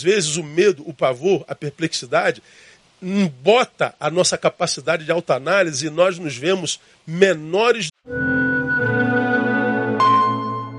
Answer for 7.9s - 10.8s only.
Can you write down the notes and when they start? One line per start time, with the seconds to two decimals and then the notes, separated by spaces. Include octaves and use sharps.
8.07 F1 D3 C4 B4
8.77 A#2 A3 B3 C#4
10.00 C6